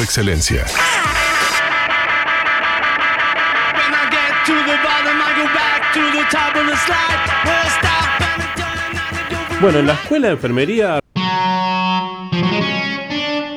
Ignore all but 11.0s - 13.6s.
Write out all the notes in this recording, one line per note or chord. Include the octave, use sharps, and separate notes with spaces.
F#3
F3
F#3
G#3
C#4
D4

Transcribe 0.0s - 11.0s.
excelencia. Bueno, en la escuela de enfermería,